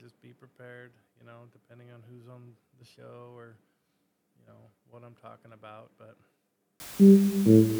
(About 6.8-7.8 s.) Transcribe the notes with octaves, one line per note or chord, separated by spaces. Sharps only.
G3
A2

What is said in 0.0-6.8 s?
just be prepared, you know, depending on who's on the show or, you know, what I'm talking about. But,